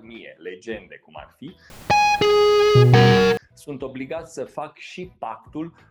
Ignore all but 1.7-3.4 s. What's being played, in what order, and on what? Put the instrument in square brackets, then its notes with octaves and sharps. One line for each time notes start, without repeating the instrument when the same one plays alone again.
[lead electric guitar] G#5
G#4
[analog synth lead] B2
[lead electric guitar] A#4 F#5